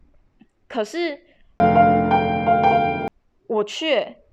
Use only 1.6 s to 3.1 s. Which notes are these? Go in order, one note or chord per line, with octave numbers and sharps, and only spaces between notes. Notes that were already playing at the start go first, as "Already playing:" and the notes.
Already playing: F1 D3 F5 G5
F5
G5
F5
G5
F5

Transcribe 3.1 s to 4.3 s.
我却